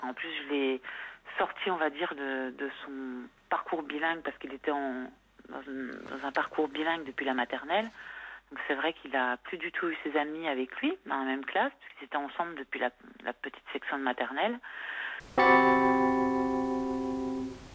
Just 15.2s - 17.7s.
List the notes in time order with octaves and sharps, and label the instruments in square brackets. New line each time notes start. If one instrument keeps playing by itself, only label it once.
[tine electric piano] C4 F#4 G4 B5 A6 C#7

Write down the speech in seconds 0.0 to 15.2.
En plus, je l'ai sorti, on va dire, de, de son parcours bilingue parce qu'il était en, dans, un parcours bilingue depuis la maternelle. Donc c'est vrai qu'il a plus du tout eu ses amis avec lui dans la même classe puisqu'ils étaient ensemble depuis la, la petite section de maternelle.